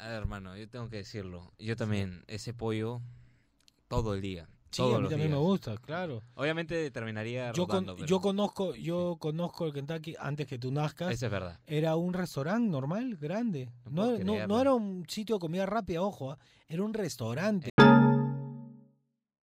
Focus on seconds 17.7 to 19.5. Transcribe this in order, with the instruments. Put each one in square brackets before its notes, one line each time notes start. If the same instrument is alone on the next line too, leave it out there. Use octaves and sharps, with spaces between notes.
[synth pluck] C#3 G#3 A#3 G#4 A5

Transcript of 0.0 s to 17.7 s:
A ver, hermano, yo tengo que decirlo. Yo también, ese pollo, todo el día. Sí, todos a mí los también me días. gusta, claro. Obviamente terminaría Yo, con- rodando, pero yo conozco yo conozco el Kentucky antes que tú nazcas. Eso es verdad. Era un restaurante normal, grande. No, puedo no, no era un sitio de comida rápida, ojo. ah. Era un restaurante.